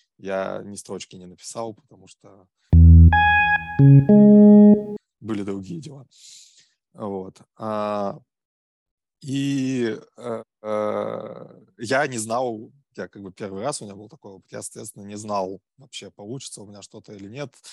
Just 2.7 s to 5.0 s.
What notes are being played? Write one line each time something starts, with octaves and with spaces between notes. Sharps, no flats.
E2
G#5
C#3
G#3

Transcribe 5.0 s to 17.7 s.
были другие дела. Вот. А, и э, э, я не знал, я как бы первый раз у меня был такой опыт, я, соответственно, не знал вообще, получится у меня что-то или нет,